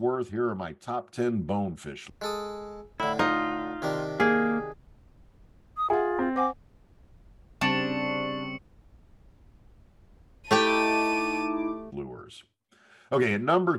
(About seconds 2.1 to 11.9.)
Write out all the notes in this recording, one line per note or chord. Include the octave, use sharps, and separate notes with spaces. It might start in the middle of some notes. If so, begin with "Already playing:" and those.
G#3 A4 D#6
A2 D3 E4
D#4 F4
C3 D#3 D4
A#3 G#4
D#6
F4 G#4 E5 F#5
C4
C5 F#5 G#5 D6
C#3 G3 C4 D4 C#6 C#7 F#7
A3 D#4 E4 G4 G5 A5 D6 D#7